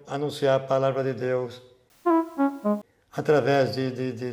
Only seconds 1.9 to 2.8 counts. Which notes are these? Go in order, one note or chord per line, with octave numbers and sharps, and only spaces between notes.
F4
E4
C#4
G#3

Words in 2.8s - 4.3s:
através de, de, de,